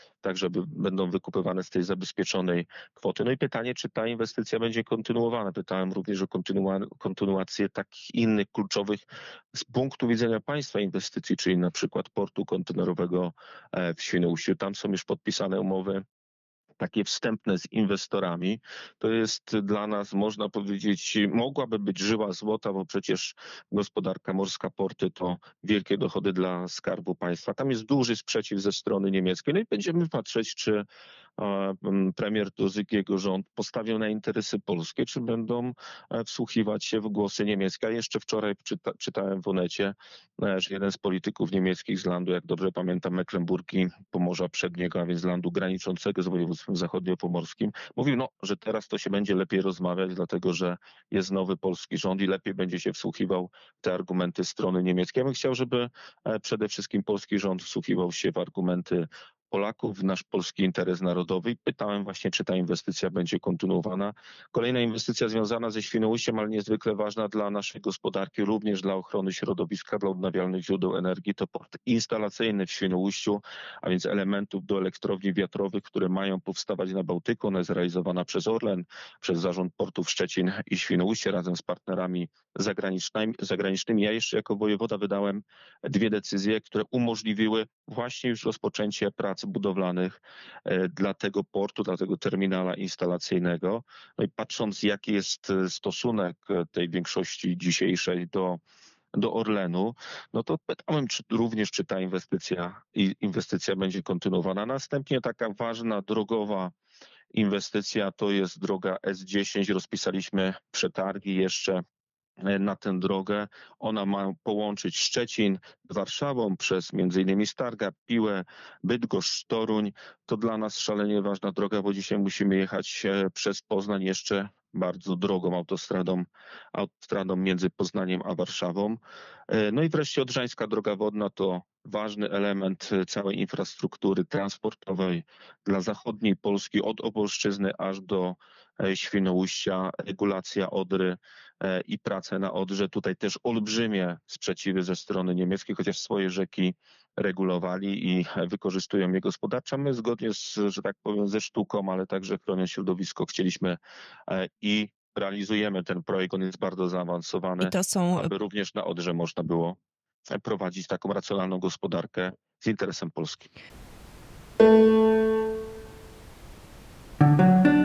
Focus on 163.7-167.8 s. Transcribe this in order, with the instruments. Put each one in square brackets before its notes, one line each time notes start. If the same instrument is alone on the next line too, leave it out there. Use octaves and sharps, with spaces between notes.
[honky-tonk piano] A3
[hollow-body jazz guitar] D3
F#3
D4